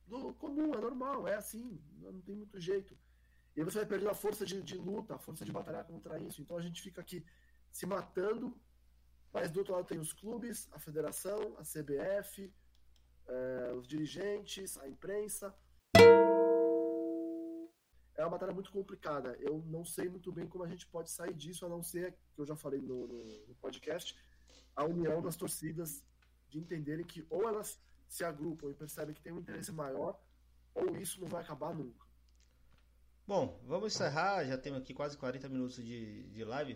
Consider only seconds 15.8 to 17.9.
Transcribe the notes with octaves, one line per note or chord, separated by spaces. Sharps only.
E4 A#4